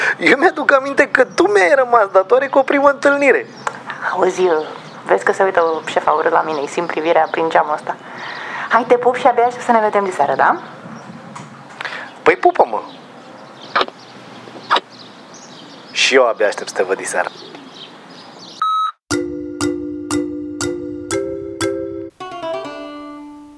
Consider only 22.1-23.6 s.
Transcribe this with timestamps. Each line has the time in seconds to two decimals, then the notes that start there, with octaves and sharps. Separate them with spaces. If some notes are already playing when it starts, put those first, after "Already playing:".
22.20 F#4
22.31 F4
22.42 E4
22.53 G4
22.65 D4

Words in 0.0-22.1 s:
Eu mi-aduc aminte că tu mi-ai rămas datoare cu o primă întâlnire. Auzi, eu, vezi că se uită șefa urât la mine, îi simt privirea prin geamul ăsta. Hai, te pup și abia aștept să ne vedem diseară, da? Păi pupă-mă! Și eu abia aștept să te văd diseară.